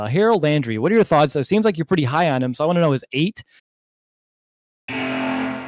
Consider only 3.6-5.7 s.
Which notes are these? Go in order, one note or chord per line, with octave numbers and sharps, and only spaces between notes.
C3 A3